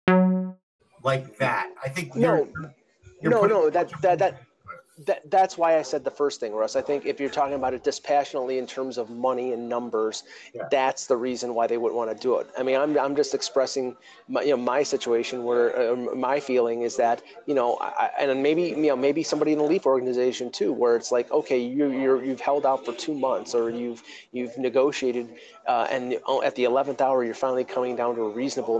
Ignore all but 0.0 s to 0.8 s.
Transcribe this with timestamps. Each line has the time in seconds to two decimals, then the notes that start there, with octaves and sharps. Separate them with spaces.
0.08 F#3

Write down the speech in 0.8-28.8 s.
like that. I think No. you're- you're no, no, that that that. That, that's why I said the first thing, Russ. I think if you're talking about it dispassionately in terms of money and numbers, Yeah. that's the reason why they would want to do it. I mean, I'm, I'm just expressing my, you know, my situation where uh, my feeling is that, you know, I, and maybe, you know, maybe somebody in the Leaf organization too, where it's like, okay, you, you're, you've held out for two months or you've, you've negotiated uh, and at the 11th hour, you're finally coming down to a reasonable